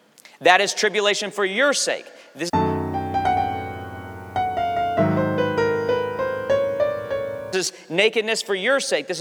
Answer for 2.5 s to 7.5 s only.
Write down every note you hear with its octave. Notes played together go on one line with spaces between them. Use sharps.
F#2 D#3 F#3 A3 A5
G5
G5
F#5
G5
F#5
F5
F5
G#2 D#3 F#3 E5
C5
B4
A#4
B4
C5
C#5
D5
C#5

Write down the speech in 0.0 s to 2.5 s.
That is tribulation for your sake. This